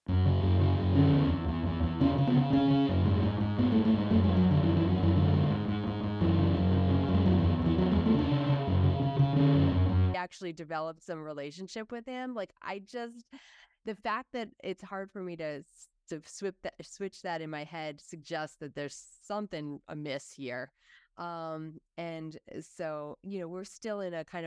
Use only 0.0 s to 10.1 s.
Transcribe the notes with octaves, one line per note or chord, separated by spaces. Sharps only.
F#2
C#3
F#2
C#3
F#2
D3 C#4
E2
E2
E2
E2
E2
C#3 C#4
C#3
B3
C#3
C#3 C#4
C#3
F#2
G#2
G#2
G#2
G#2 B3
A3
G#2
A3
G#2 G#3
F#2 A3
G#3
F#2
F#3
F#2
D3
F#2 E3
E3
F#2
F#3
F#2 E3
G#2 D3
G#2
G#2
G#2
G#2
G#2
F#2 E3
C#3
F#2
C#3
C#3
F#2
G#3
E2 F#3
E3
E2
E2 E3
E2 F#3
G#3
E2
A3
C#3 D4
C#3
C#3
F#2
C#3
C#3
C#3
D3 C#4
F#2
F#2
F#2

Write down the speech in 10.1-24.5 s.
actually developed some relationship with him. Like, I just, the fact that it's hard for me to to switch that, switch that in my head suggests that there's something amiss here. Um, and uh, so, you know, we're still in a kind